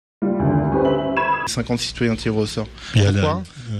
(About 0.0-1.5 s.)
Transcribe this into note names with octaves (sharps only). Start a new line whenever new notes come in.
G3 F4
G#1 D2
C#4 G4 B4 C5
E5 F#7
B5 G#6 E7
D#6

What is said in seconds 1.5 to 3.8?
50 citoyens tirés au sort. La- Pourquoi euh,